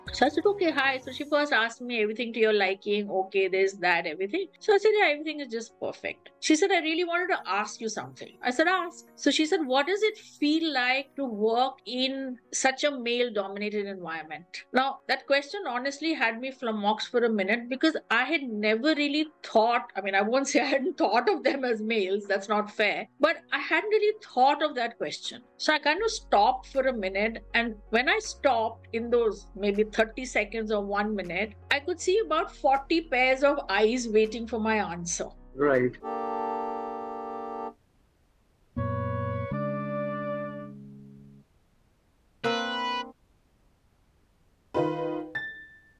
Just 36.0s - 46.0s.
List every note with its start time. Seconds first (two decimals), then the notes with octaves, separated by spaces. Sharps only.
36.02 A#3 D4 G4 A4
38.76 F#2 A#2 B3 B4 C#5
39.51 C#3 G#3 D4 D5
42.44 A#3 C4 D4 B4
44.74 D#3 D#4 F4 B4
45.35 A6